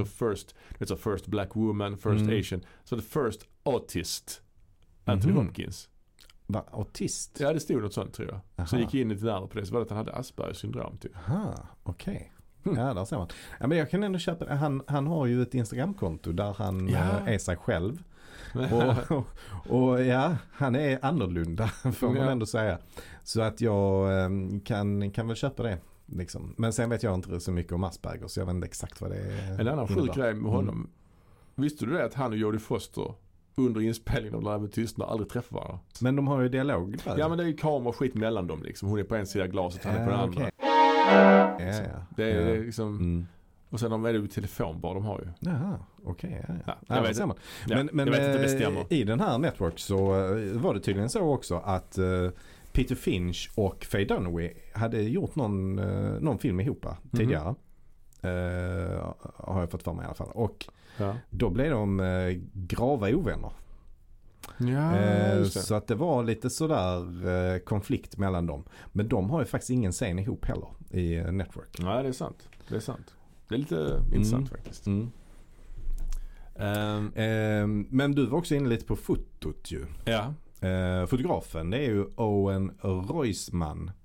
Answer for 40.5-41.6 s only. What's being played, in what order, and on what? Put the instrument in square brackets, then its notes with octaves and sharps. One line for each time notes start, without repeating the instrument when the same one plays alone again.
[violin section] C#4 D#4 A#4
[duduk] G3 [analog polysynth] B4 E5 F#5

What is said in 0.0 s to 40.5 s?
så first, vet så first black woman, first Mm. asian. Så the first autist, Anthony Mhm. Hopkins. Va, autist? Ja det stod något sånt tror jag. Så Aha. gick jag in lite närmare på det så var det att han hade Aspergers syndrom typ. Aha, okej. Hmm. Ja, där ser man. Ja, men jag kan ändå köpa. Han, han har ju ett Instagramkonto där han Ja. eh, är sig själv. Och, och, och ja, han är annorlunda får man Ja. ändå säga. Så att jag eh, kan, kan väl köpa det. Liksom. Men sen vet jag inte så mycket om Asperger så jag vet inte exakt vad det är. En annan sjuk grej med honom. Mm. Visste du det att han och Jodie Foster under inspelningen av När med tystnad aldrig träffar varandra? Men de har ju dialog där. Ja men det är ju kamera och skit mellan dem liksom. Hon är på en sida glaset och han är på den Ja, andra.